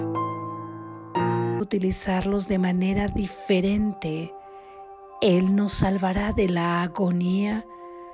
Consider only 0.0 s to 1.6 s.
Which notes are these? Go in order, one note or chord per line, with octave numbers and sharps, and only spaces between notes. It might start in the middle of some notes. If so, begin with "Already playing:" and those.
Already playing: A2 E3
C6
A#2 F3 A#5